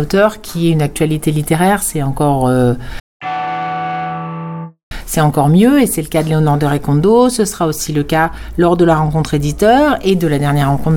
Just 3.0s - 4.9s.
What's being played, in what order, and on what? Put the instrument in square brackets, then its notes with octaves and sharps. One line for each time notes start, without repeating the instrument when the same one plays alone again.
[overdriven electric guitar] E3 D4 [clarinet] F#5